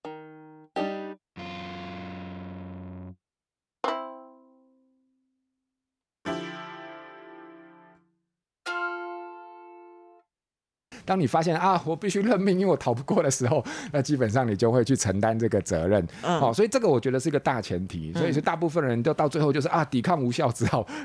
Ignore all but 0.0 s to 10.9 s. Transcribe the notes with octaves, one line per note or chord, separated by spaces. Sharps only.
D#3
G3 D4 D#4 G4
F#2 F4
C4 E4
D3 F3 E4 G4
F4 A4 F5 F6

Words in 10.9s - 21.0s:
当你发现啊，我必须认命，因为我逃不过的时候，那基本上你就会去承担这个责任。好，所以这个我觉得是一个大前提。所以是大部分人都到最后就是啊，抵抗无效，只好